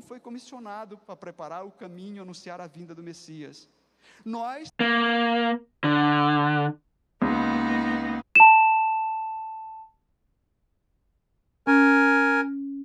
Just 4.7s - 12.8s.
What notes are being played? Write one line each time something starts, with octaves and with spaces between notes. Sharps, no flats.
A#3
D3
C#2 A#3 B3 D#4
A5 E7
C#4 A#4 G#5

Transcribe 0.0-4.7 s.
foi comissionado para preparar o caminho, anunciar a vinda do Messias. Nós